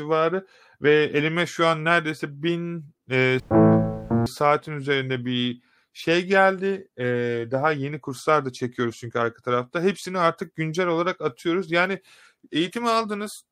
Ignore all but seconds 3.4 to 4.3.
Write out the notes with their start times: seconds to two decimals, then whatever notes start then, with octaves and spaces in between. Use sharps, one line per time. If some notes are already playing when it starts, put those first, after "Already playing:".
3.51 A2 E3 A3
4.10 A#2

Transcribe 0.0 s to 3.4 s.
civarı ve elime şu an neredeyse 1000 e,